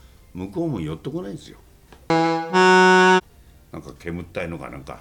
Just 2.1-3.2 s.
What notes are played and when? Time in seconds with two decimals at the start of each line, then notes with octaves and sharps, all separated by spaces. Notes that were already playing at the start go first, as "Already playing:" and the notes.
Already playing: E3
2.52 F#3